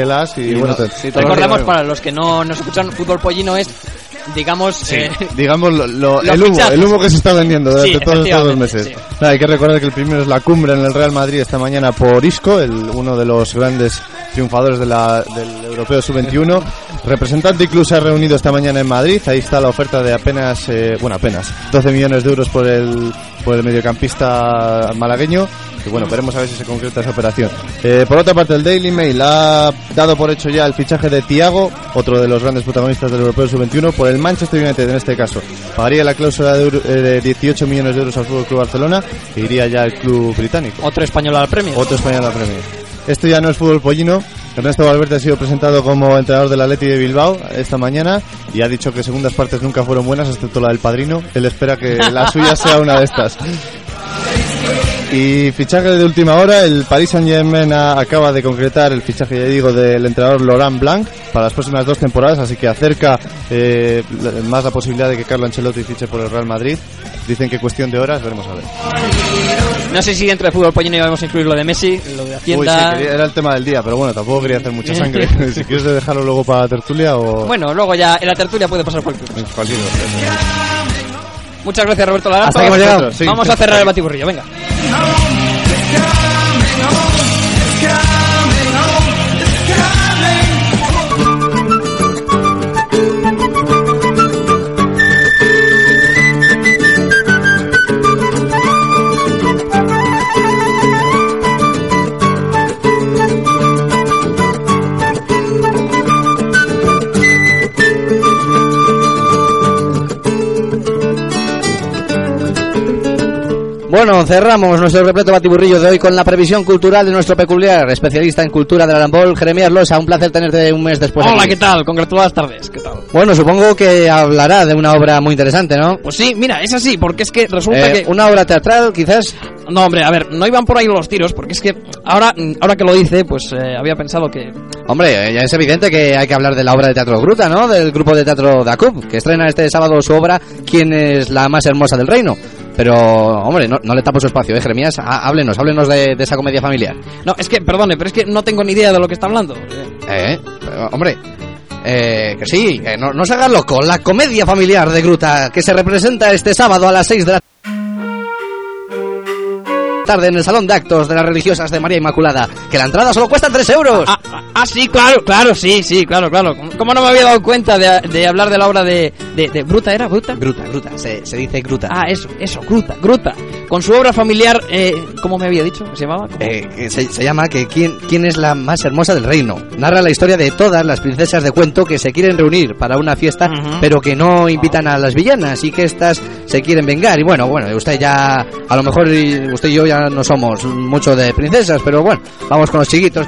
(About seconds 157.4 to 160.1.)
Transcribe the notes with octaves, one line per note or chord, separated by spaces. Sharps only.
G#3
A#4
G4
G3 A#4
G4
D4 B4 C#5